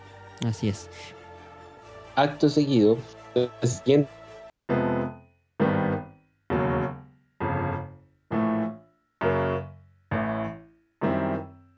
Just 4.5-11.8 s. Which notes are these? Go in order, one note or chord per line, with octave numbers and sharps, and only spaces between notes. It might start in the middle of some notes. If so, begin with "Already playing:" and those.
F2 C3 F3 G#3 B3
G#1 G2 D#3 G3 B3
E1 D#2 C#3 F#3
G1 F2 C#3
A#1 A2 E3 A3
F#2 C#3 F#3 A#3
A1 A2 E3
F#2 D#3 G3 C4 E4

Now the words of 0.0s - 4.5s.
Así es. acto seguido, el siguiente